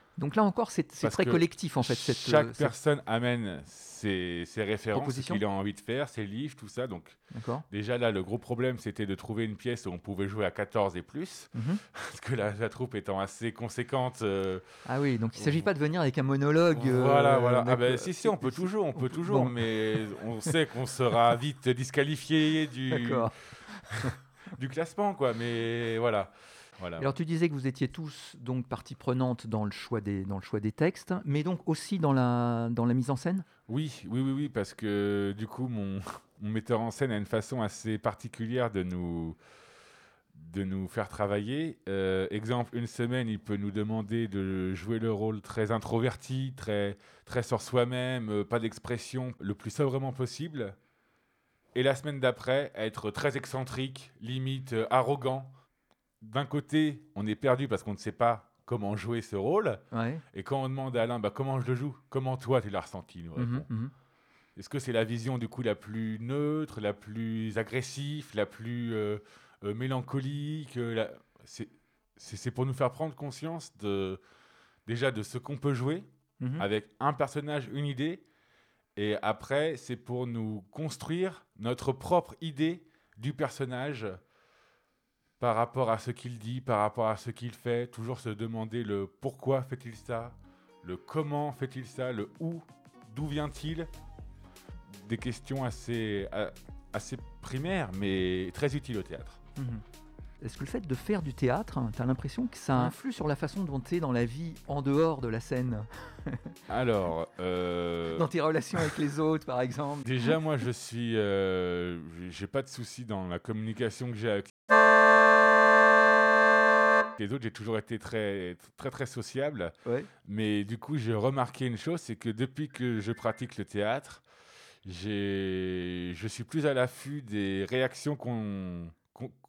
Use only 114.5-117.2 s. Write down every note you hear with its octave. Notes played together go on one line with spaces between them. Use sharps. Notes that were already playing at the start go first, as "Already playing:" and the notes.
A3 C5 D5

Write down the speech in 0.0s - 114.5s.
Donc là encore, c'est très collectif, en fait. Cette, Chaque euh, cette- personne amène ses, ses références, ce qu'il a envie de faire, ses livres, tout ça. Donc, déjà là, le gros problème, c'était de trouver une pièce où on pouvait jouer à 14 et plus. Mhm. Parce que la, la troupe étant assez conséquente. euh, Ah oui, donc il ne s'agit pas de venir avec un monologue. euh, voilà, voilà. Ah ben si, si, on peut toujours, on peut toujours, Bon. mais on sait qu'on sera vite disqualifié du, du classement, quoi. Mais voilà. Voilà. Alors tu disais que vous étiez tous donc partie prenante dans le choix des dans le choix des textes, mais donc aussi dans la dans la mise en scène? Oui, oui, oui, oui, parce que du coup, mon, mon metteur en scène a une façon assez particulière de nous, de nous faire travailler. Euh, exemple, une semaine, il peut nous demander de jouer le rôle très introverti, très, très sur soi-même, euh, pas d'expression, le plus sobrement possible. Et la semaine d'après, être très excentrique, limite euh, arrogant. D'un côté, on est perdu parce qu'on ne sait pas comment jouer ce rôle. Ouais. Et quand on demande à Alain, bah, comment je le joue Comment toi, tu l'as ressenti il nous répond. Mhm, mhm. Est-ce que c'est la vision du coup la plus neutre, la plus agressive, la plus euh, euh, mélancolique euh, la- C'est c'est- c'est pour nous faire prendre conscience de déjà de ce qu'on peut jouer Mhm. avec un personnage, une idée, et après c'est pour nous construire notre propre idée du personnage par rapport à ce qu'il dit, par rapport à ce qu'il fait, toujours se demander le pourquoi fait-il ça, le comment fait-il ça, le où, d'où vient-il, des questions assez, a- assez primaires mais très utiles au théâtre. Mhm. Est-ce que le fait de faire du théâtre, tu as l'impression que ça influe sur la façon dont tu es dans la vie en dehors de la scène? Alors, euh, Dans tes relations avec les autres, par exemple? Déjà, moi, je suis, euh, j'ai- pas de souci dans la communication que j'ai avec